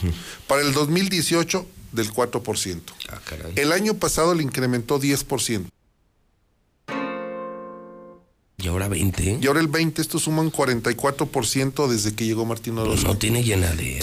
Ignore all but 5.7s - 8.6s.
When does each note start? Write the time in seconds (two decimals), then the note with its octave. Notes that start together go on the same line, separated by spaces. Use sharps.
6.88 F3 A3 C4 C#4 A#4 C5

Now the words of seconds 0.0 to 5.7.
Para el 2018 del 4%. Ah, caray. El año pasado le incrementó 10%.